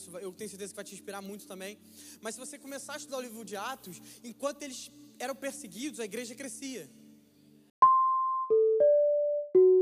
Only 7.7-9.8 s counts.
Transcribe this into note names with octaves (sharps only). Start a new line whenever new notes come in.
C6
A4
D5
F#4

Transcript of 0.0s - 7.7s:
isso, eu tenho certeza que vai te inspirar muito também. Mas se você começar a estudar o livro de Atos, enquanto eles eram perseguidos, a igreja crescia.